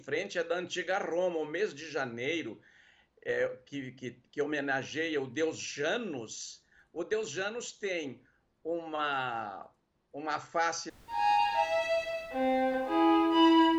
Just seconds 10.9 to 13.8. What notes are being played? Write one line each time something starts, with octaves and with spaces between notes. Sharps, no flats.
G#5 A#5
E5
C4
E4 G#4
E4 B5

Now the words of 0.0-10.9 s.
frente é da antiga Roma, o mês de janeiro, é, que, que, que homenageia o deus Janus. O deus Janus tem uma, uma face